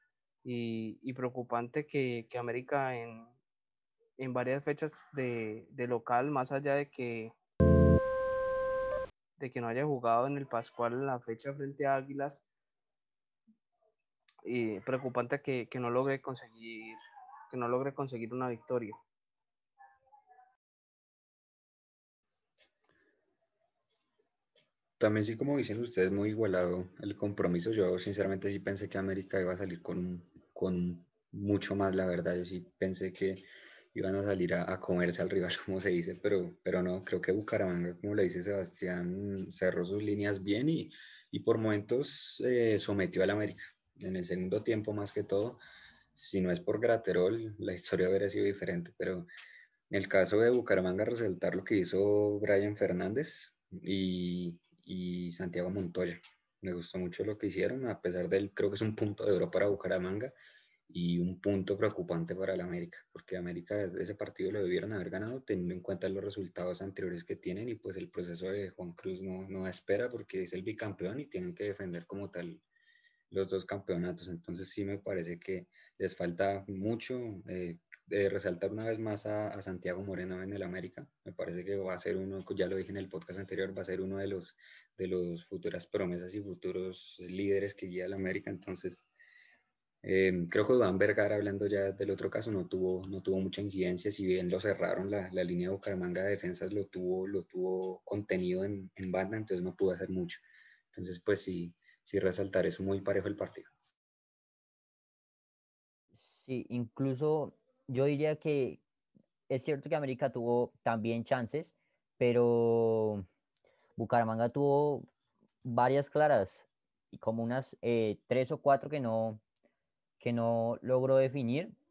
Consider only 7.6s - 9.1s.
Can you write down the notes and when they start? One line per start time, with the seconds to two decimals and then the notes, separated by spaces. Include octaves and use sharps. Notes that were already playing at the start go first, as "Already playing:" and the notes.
Already playing: E2 C#3 F3 A3 C5
8.92 D5